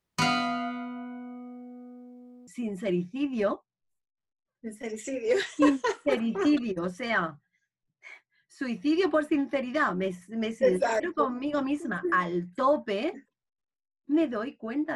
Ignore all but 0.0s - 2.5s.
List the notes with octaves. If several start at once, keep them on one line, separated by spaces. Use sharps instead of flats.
B3 F5